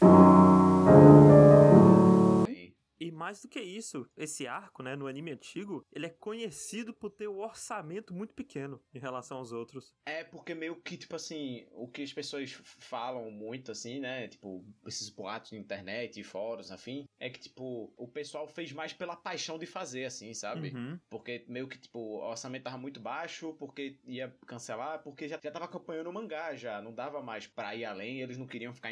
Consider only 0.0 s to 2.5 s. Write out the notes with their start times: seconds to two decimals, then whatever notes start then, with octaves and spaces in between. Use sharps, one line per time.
0.02 F#2 D#3 F#3 D#5
0.86 D2 D3 F3 G#3 D#5
1.08 D#5
1.30 D5
1.51 D#5
1.71 A2 F#3